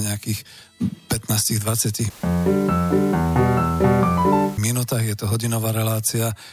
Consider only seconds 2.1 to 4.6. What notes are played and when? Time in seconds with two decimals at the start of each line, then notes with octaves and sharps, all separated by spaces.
2.23 F2
2.46 D3 G3
2.69 F2 E6
2.90 D3 G3
3.13 E2
3.36 B2 G3
3.57 E2 E6
3.80 B2 G3
4.02 F2 D6
4.17 B5
4.25 D3 G3
4.32 A5